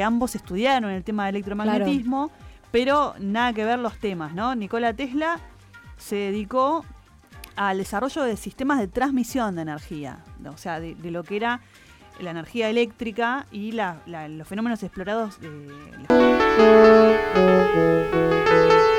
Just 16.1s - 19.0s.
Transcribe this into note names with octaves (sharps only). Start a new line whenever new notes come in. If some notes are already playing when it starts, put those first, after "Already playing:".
Already playing: B3 D4 E4
F#4
A4
A3 G#4
A4
A4
F#3 G#4
A4
G#4
E3
E3 F#4
G#4
A4
E3 B4
A4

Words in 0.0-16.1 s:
ambos estudiaron el tema del electromagnetismo, pero nada que ver los temas, ¿no? Nikola Tesla se dedicó al desarrollo de sistemas de transmisión de energía, o sea, de, de lo que era la energía eléctrica y la- la- los fenómenos explorados, eh, los